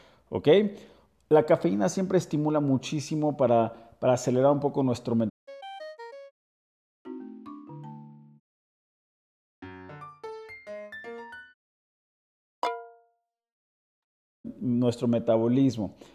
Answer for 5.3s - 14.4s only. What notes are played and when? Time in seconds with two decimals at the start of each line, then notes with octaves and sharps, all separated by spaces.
5.48 C#5
5.62 G5
5.80 D#5
5.99 A#4
6.12 C#5
7.05 C4 D#4 E4 F#4
7.20 A3
7.46 D4 C#6 D6
7.67 D3 E4
7.83 A3 A5
9.62 F#2
9.89 D3
10.01 D6
10.24 A4
10.49 C7
10.67 G#3
10.92 A6
11.04 A#3
11.18 A#5
11.32 F#6
12.63 A#4 F5 B5